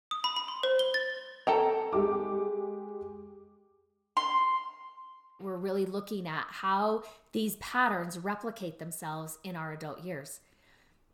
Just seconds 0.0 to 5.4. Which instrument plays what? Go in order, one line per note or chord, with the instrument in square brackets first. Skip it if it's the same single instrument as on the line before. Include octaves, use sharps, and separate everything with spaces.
[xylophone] D#6
B5
B5
C6
C5
G7
A6
[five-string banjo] A4 G5 A#5
[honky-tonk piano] G#3 G4 D6
[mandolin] C6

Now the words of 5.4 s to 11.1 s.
We're really looking at how these patterns replicate themselves in our adult years.